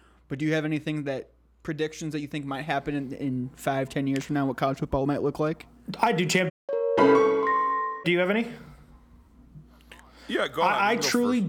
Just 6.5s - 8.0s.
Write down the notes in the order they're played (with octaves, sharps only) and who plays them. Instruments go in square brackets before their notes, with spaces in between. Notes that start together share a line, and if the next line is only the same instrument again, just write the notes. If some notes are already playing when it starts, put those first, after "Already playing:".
[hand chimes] A#4 C#5
[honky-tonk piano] C2 C#4 B5 [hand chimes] A4 B4
[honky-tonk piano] C#6
[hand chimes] C6 A#6